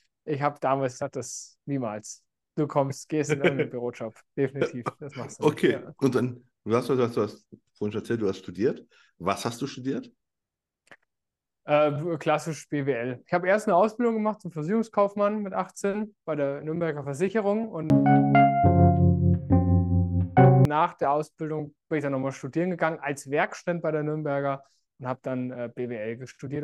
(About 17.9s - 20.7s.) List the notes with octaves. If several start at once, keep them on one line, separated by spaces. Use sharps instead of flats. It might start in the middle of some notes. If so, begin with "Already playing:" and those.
Already playing: C#3 G#3 C#4
F#5
F5
F#2 C#3 F3
F#2 F3 C4
C3 F#3 C4 F#5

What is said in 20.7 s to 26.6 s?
nach der Ausbildung bin ich dann nochmal studieren gegangen als Werkstudent bei der Nürnberger und habe dann äh, BWL studiert.